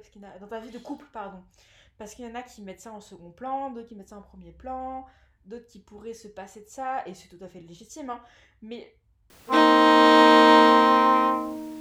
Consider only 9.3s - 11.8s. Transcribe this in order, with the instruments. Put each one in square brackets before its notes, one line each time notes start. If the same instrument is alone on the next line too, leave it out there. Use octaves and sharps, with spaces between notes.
[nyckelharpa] A#3 D#4 [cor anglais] C4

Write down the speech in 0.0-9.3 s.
Parce Dans ta vie de couple, pardon. Parce qu'il y en a qui mettent ça en second plan, d'autres qui mettent ça en premier plan, d'autres qui pourraient se passer de ça, et c'est tout à fait légitime. Hein. Mais